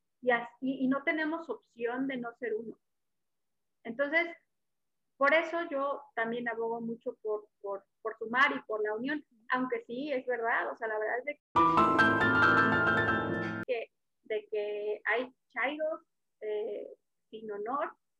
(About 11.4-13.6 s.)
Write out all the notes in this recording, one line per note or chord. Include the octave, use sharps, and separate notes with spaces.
E3 B5 D6
A3 C6 E6
A2 E6 G6
A2 F6 A6
F6
E3 E6 G6
E6 G6
A3
F6 A6
A2 E6 G6
A6
A2 E6 G6
F3